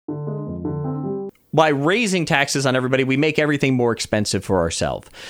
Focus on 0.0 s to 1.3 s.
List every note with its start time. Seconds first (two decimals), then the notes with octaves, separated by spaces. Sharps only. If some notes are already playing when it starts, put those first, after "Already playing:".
0.08 D3
0.27 G#3
0.46 F2
0.65 D3
0.84 C4
1.03 G3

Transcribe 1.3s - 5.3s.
by raising taxes on everybody, we make everything more expensive for ourselves.